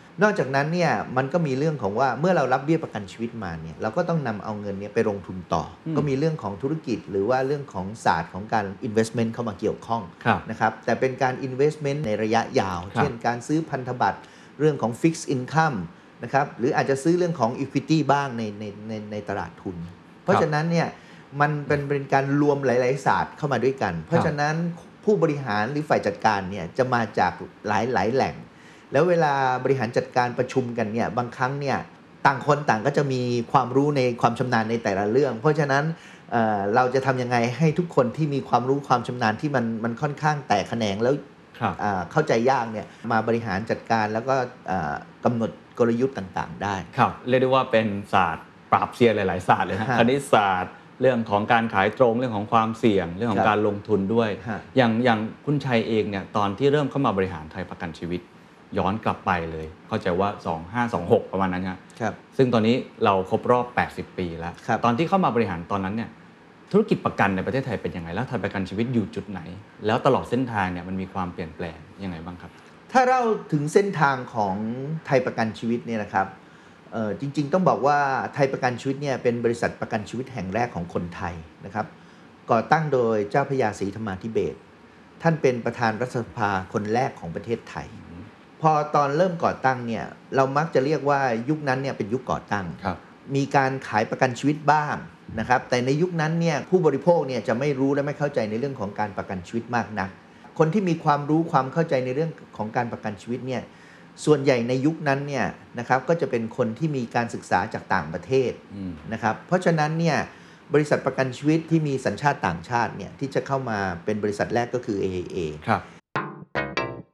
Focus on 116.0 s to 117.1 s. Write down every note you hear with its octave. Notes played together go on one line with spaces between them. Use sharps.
D3 D#3 F3 G3 G#3
C#2 G3 G#3 D#4
A#1 C3 E4 A#4 E5 A#5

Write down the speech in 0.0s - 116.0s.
นอกจากนั้นเนี่ยมันก็มีเรื่องของว่าเมื่อเรารับเบี้ยประกันชีวิตมาเนี่ยเราก็ต้องนำเอาเงินเนี้ไปลงทุนต่ออมก็มีเรื่องของธุรกิจ หรือว่าเรื่องของศาสตร์ของการ investment เข้ามาเกี่ยวข้องครับนะครับแต่เป็นการ investment ในระยะยาวครับเช่นการซื้อพันธบัตร เรื่องของ fixed income นะครับหรืออาจจะซื้อเรื่องของ equity บ้างในในในในตลาดทุน เพราะฉะนั้นเนี่ยมันเป็นเป็นการรวมหลาย ๆ ศาสตร์เข้ามาด้วยกัน เพราะฉะนั้นผู้บริหารหรือฝ่ายจัดการเนี่ยจะมาจากหลายหลายแหล่งแล้วเวลาบริหารจัดการประชุมกันเนี่ยบางครั้งเนี่ยต่างคนต่างก็จะมีความรู้ในความชำนาญในแต่ละเรื่อง เพราะฉะนั้นเเราจะทำยังไงให้ทุกคนที่มีความรู้ความชำนาญที่มันมันค่อนข้างแตกแขนงแล้วเข้าใจยากเนี่ยมาบริหารจัดการแล้วก็อ่ากำหนดกลยุทธ์ต่างๆ ได้ครับเรียกได้ว่าเป็นศาสตร์ปราบเซียนหลาย ๆ ศาสตร์เลยนะฮะคณิตศาสตร์เรื่องของการขายตรงเรื่องของความเสี่ยงเรื่องขอครังบการลงทุนด้วยฮะอย่างอย่างคุณชัยเองเนี่ยตอนที่เริ่มเข้ามาบริหารไทยประกันชีวิตย้อนกลับไปเลย เข้าใจว่า 2526 ประมาณนั้นครับครับซึ่งตอนนี้ เราครบรอบ 80 ปีแล้วครับตอนที่เข้ามาบริหารตอนนั้นเนี่ย ธุรกิจประกันในประเทศไทยเป็นยังไง แล้วไทยประกันชีวิตอยู่จุดไหนแล้วตลอดเส้นทางเนี่ยมันมีความเปลี่ยนแปลงยังไงบ้างครับถ้าเราถึงเส้นทางของไทยประกันชีวิตเนี่ยนะครับเอ่อจริงๆ ต้องบอกว่าไทยประกันชีวิตเนี่ยเป็นบริษัทประกันชีวิตแห่งแรกของคนไทยนะครับก่อตั้งโดยเจ้าพระยาศรีธรรมาธิเบศรท่านเป็นประธานรัฐสภาคนแรกของประเทศไทยพอตอนเริ่มก่อตั้งเนี่ยเรามักจะเรียกว่ายุคนั้นเนี่ยเป็นยุคก่อตั้งครับมีการขายประกันชีวิตบ้างนะครับแต่ในยุคนั้นเนี่ยผู้บริโภคเนี่ยจะไม่รู้และไม่เข้าใจในเรื่องของการประกันชีวิตมากนักคนที่มีความรู้ความเข้าใจในเรื่องของการประกันชีวิตเนี่ยส่วนใหญ่ในยุคนั้นเนี่ยนะครับก็จะเป็นคนที่มีการศึกษาจากต่างประเทศอืมนะครับเพราะฉะนั้นเนี่ย บริษัทประกันชีวิตที่มีสัญชาติต่างชาติเนี่ยที่จะเข้ามาเป็นบริษัทแรกก็คือ AIA ครับ